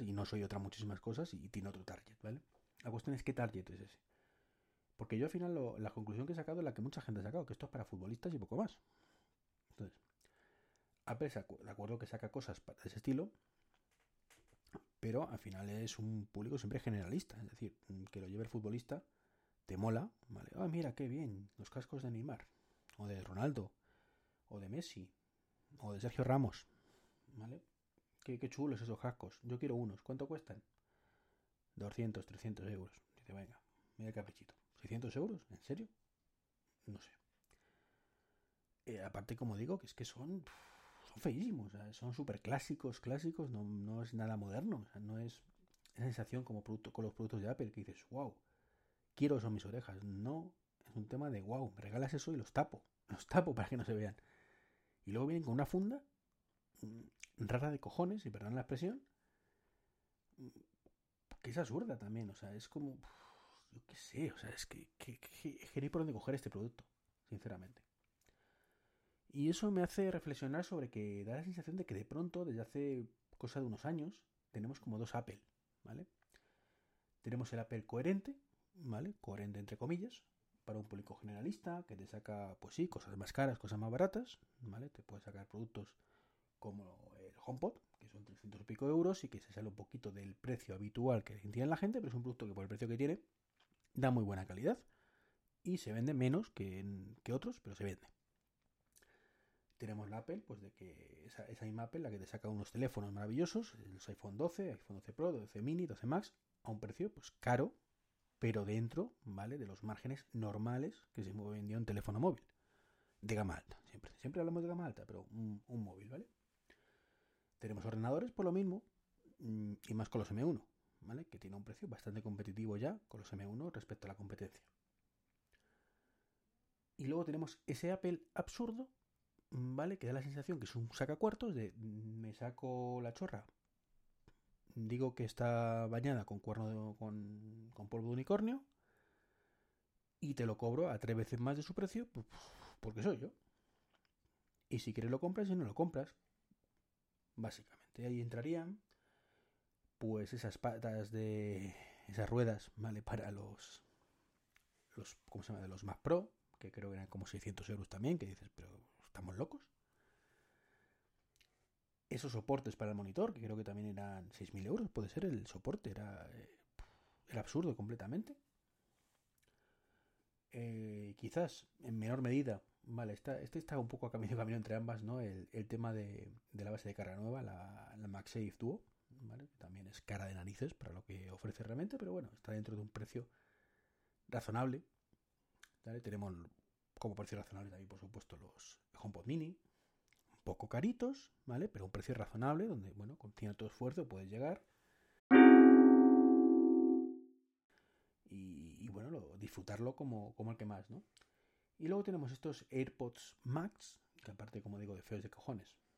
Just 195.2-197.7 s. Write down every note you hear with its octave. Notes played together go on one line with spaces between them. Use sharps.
C4 C#4 D#4 E4 F#4 G#4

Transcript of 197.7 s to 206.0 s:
y, bueno, disfrutarlo como, como el que más, ¿no? Y luego tenemos estos AirPods Max, que aparte, como digo, de feos de cojones,